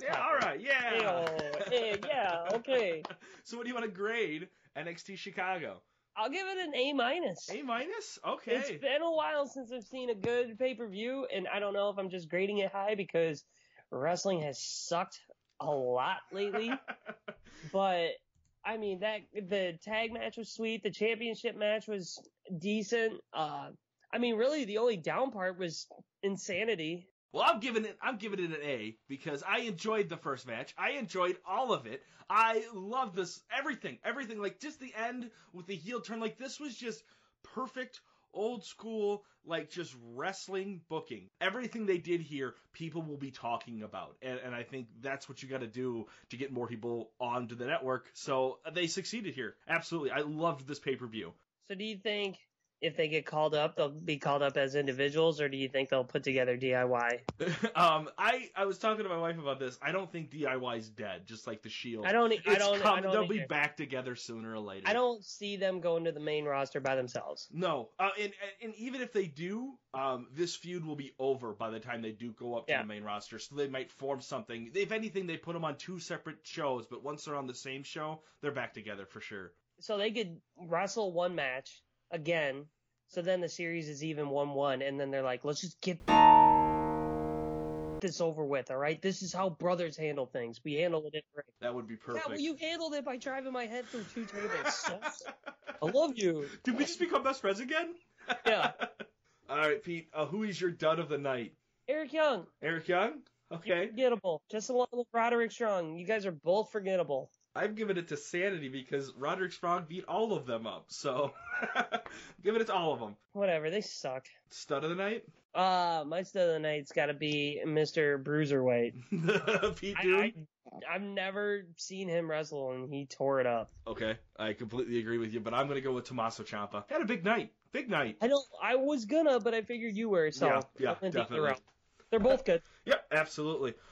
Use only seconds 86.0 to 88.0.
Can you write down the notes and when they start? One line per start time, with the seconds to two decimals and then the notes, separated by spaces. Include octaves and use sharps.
86.08 D#2 D#4 A5 A#5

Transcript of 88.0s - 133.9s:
this over with. All right, this is how brothers handle things. We handle it different. That would be perfect. Yeah, well, you handled it by driving my head through two tables. I love you. Did we just become best friends again? Yeah. All right, Pete. Uh, who is your dud of the night? Eric Young, Eric Young. Okay. forgettable. Just along with Roderick Strong, you guys are both forgettable. I've given it to Sanity because Roderick Strong beat all of them up. So, giving it to all of them. Whatever, they suck. Stud of the night, Uh, my stud of the night's got to be Mr. Bruiserweight. Pete I, I, I've never seen him wrestle, and he tore it up. Okay, I completely agree with you, but I'm gonna go with Tommaso Ciampa. Had a big night, big night. I don't. I was gonna, but I figured you were. So Yeah, yeah, I'm gonna take the definitely. They're both good. Yep, absolutely.